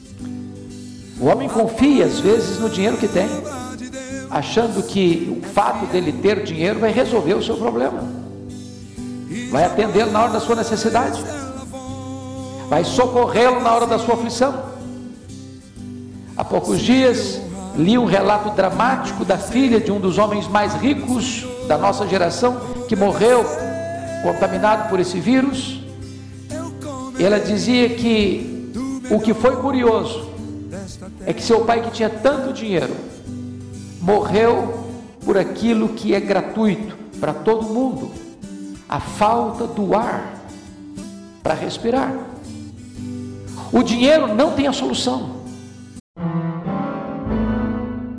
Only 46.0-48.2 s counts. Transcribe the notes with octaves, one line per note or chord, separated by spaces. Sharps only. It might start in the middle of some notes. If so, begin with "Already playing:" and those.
E3 F3
D#3 G3 A3 C4 C#4
G#1 D#2 A3 B3